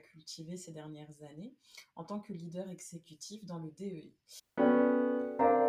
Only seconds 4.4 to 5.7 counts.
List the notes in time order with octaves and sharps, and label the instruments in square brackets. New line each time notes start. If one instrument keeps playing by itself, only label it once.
[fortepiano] B3 C#4 [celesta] F#4 A4 D5 G5
[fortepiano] C4 D4 [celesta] A#4 D5 F5 A#5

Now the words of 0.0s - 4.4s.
cultivée ces dernières années en tant que leader exécutif dans le DEI.